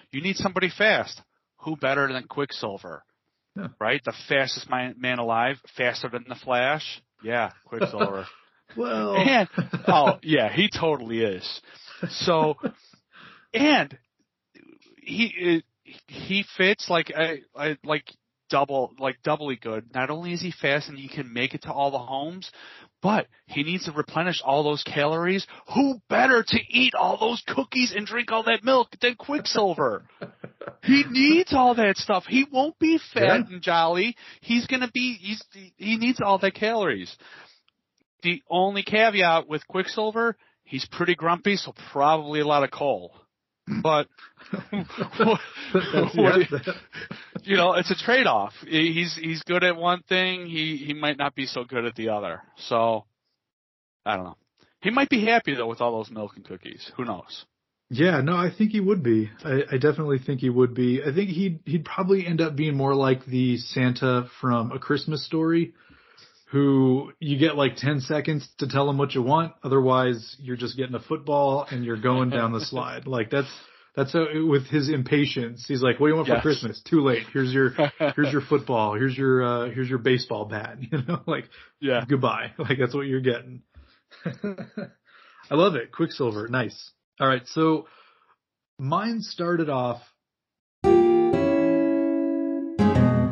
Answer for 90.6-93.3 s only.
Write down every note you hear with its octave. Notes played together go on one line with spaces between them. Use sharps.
A#3 F4 G4
C#4 E4
G#3 A3 C#4 D#4
F2 B2 G#3 D#5